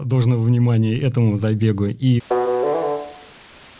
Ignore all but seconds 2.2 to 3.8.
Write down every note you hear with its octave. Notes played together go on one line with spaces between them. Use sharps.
B2
B2
D3
E3
D3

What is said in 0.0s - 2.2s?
должного внимания этому забегу. И